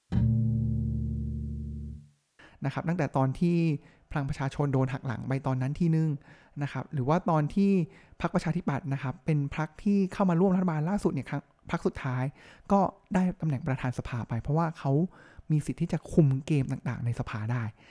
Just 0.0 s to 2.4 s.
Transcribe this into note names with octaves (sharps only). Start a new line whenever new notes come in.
D2 A#2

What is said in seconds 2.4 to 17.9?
นะครับ ตั้งแต่ตอนที่พลังประชาชนโดนหักหลังไปตอนนั้นที่นึงนะครับหรือว่าตอนที่พรรคประชาธิปัตย์นะครับ เป็นพรรคที่เข้ามาร่วมรัฐบาลล่าสุดเนี่ยครั้งพรรคสุดท้ายก็ได้ตำแหน่งประธานสภาไป เพราะว่าเขามีสิทธิ์ที่จะคุมเกมต่างๆ ในสภาได้